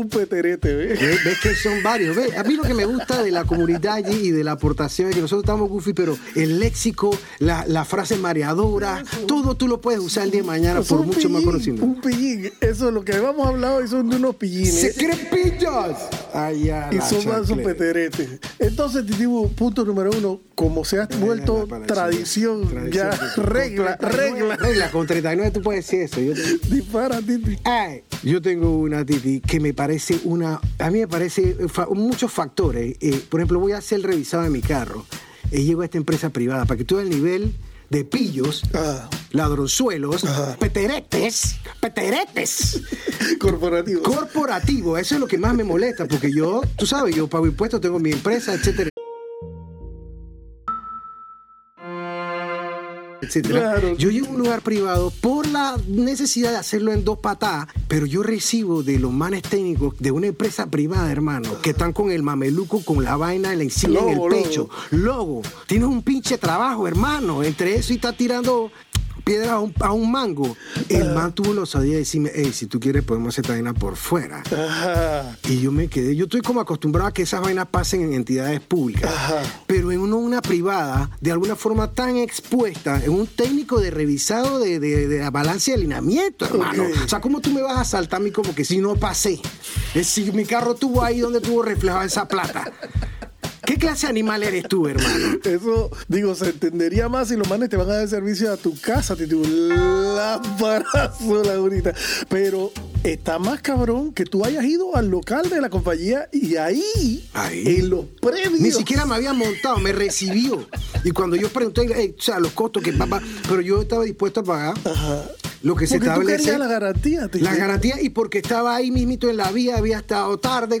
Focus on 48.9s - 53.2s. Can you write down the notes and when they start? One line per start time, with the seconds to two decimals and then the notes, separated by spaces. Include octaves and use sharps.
48.97 A#4
49.42 E2
49.81 A1
50.68 E6
51.80 F3 F4